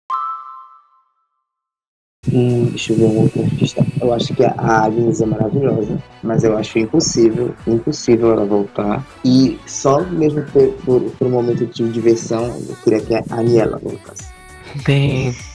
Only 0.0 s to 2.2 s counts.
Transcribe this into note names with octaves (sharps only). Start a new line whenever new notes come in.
C6 D6 E6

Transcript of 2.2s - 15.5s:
e deixa eu ver um outro artista. Eu acho que a Agnes é maravilhosa, mas eu acho impossível, impossível ela voltar. E só mesmo por, por, por um momento de diversão, eu queria que a Aniela voltasse. Bem,